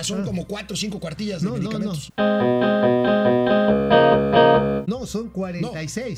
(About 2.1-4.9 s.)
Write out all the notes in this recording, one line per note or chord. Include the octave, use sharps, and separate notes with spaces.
G#3 C4
B2
G#3 C4
B2
G#3 C4
B2
G#3 C4
C#2
C#3 F3 A#3 D#4
C#2
C#3 F3 A#3 D#4
C#2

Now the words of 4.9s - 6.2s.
no, son 46.